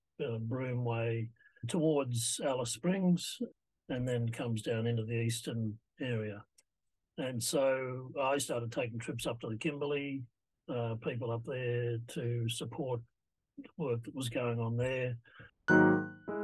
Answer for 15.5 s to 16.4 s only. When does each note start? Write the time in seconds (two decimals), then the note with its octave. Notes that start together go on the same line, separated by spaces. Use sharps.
15.68 G#2 D#3 F#3 A#3 D#4 F#6
16.28 G#3 E4